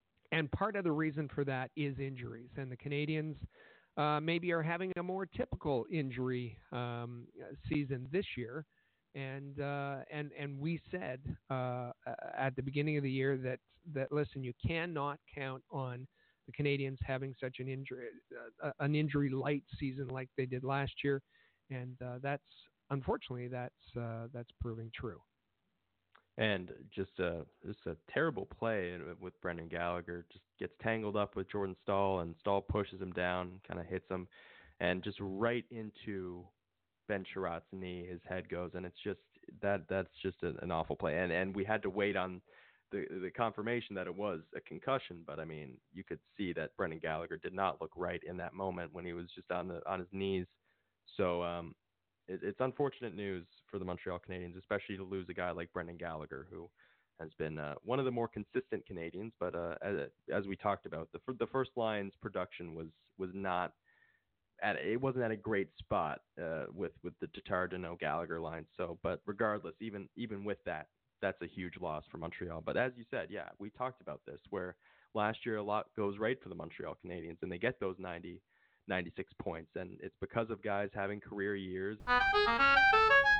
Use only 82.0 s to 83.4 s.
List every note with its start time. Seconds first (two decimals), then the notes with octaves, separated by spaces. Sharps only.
82.08 B3
82.20 G5
82.34 G#4
82.47 A#3
82.59 C#4
82.77 G5
82.93 A4
83.10 C#5
83.25 G#5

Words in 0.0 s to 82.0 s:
and part of the reason for that is injuries, and the Canadians uh, maybe are having a more typical injury um, season this year. And uh, and and we said uh, at the beginning of the year that that listen, you cannot count on the Canadiens having such an injury uh, an injury light season like they did last year, and uh, that's unfortunately that's uh, that's proving true and just a just a terrible play with Brendan Gallagher. Just gets tangled up with Jordan Staal, and Staal pushes him down, kind of hits him, and just right into Ben Chiarot's knee, his head goes, and it's just that that's just an awful play. And and we had to wait on the the confirmation that it was a concussion, but I mean, you could see that Brendan Gallagher did not look right in that moment when he was just on the on his knees. So um, it, it's unfortunate news for the Montreal Canadiens, especially to lose a guy like Brendan Gallagher, who has been uh, one of the more consistent Canadians. But uh, as, as we talked about, the the first line's production was was not at it wasn't at a great spot uh, with with the Tatar Danault Gallagher line. So, but regardless, even even with that, that's a huge loss for Montreal. But as you said, yeah, we talked about this where last year a lot goes right for the Montreal Canadiens and they get those 90 96 points. And it's because of guys having career years.